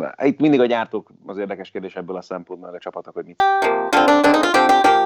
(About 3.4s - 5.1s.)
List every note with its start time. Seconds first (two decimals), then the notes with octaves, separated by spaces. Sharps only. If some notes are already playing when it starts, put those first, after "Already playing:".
Already playing: G4
3.62 C3 F3 A#3
3.93 D3 G3 C4 F4
4.08 D4
4.24 D3 G#3 C4 D4
4.34 D#4
4.43 F4
4.54 D3 F3 C4 G4
4.69 G4
4.84 F3 A#3 G4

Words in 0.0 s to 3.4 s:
Itt mindig a gyártók az érdekes kérdés ebből a szempontból, meg a csapatok, hogy mit